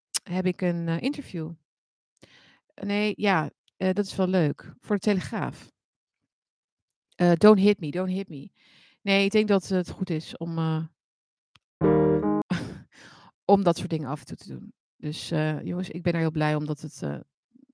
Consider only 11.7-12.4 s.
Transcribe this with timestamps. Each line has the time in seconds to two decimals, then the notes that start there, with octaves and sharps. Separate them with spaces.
11.81 D#2 D#3 G3 A#3
12.22 D#3 G#3